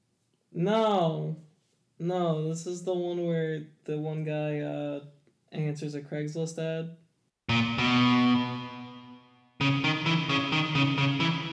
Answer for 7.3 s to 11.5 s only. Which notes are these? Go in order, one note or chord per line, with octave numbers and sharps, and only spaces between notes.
A#2
B2
C#3
D#3
E3
C#3
D#3
C#3
C#3
E3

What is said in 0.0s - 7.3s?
No, no. This is the one where the one guy uh, answers a Craigslist ad.